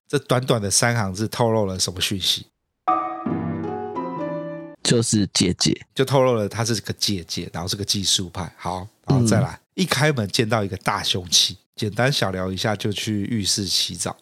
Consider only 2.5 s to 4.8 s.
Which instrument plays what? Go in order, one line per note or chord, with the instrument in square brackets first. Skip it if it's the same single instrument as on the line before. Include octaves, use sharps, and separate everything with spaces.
[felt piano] E4 D#5 [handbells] F#5 D6 D#6
[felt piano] G2 A#2 E3
F#4 G#4
F3 C4 B5
E3 D4 D5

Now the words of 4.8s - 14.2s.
就是姐姐，就透露了她是个姐姐，然后是个技术派。好，然后再来，嗯、一开门见到一个大凶器，简单小聊一下就去浴室洗澡。